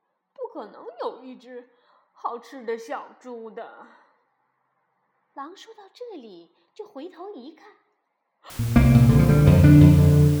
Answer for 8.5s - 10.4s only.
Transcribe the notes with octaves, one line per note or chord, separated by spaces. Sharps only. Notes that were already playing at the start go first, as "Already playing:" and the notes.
A#2
C2 A#3
A#2
C2 D3
F3
D3 G3
F2 F3
D3 D4
F2
D3